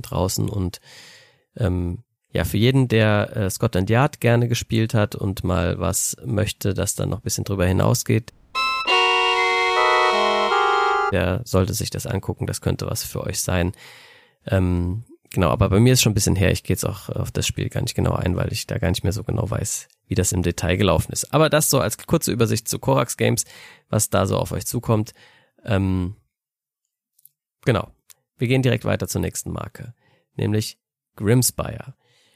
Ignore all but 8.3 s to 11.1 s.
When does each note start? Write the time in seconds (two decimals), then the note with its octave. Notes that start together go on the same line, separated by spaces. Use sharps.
8.55 C6 E6
8.87 F#4 A#4 B5 F7
9.36 C7
9.76 A4 B4 D#5 B6
10.12 G#3 E5 C6 E6
10.51 G4 G#4 F6